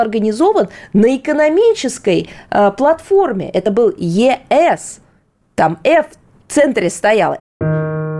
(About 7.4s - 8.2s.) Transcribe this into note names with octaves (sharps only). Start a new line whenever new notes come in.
D#3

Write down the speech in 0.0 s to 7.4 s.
организован на экономической э, платформе. Это был ЕС. Там F в центре стояла.